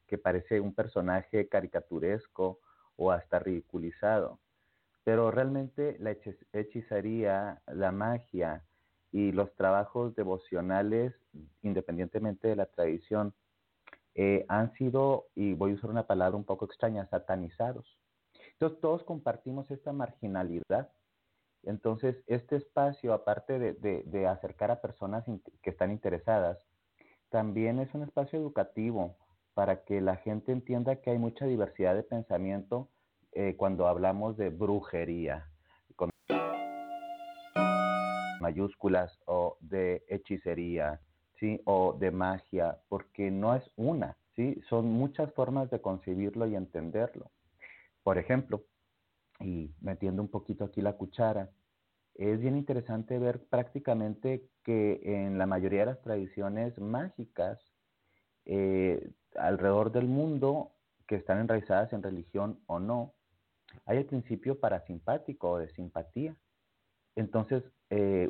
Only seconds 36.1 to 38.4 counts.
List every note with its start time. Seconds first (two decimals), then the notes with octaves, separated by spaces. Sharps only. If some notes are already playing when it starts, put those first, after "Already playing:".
36.30 D4 F#4 B4 E5
36.53 F5
37.56 F#3 D4 D#5 F#5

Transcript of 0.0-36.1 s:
que parece un personaje caricaturesco o hasta ridiculizado pero realmente la hechicería, la magia y los trabajos devocionales, independientemente de la tradición, eh, han sido, y voy a usar una palabra un poco extraña, satanizados. Entonces todos compartimos esta marginalidad. Entonces este espacio, aparte de, de acercar a personas que están interesadas, también es un espacio educativo para que la gente entienda que hay mucha diversidad de pensamiento eh, cuando hablamos de brujería con